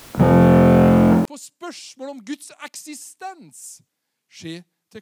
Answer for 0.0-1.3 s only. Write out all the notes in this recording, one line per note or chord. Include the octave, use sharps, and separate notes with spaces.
F1 F3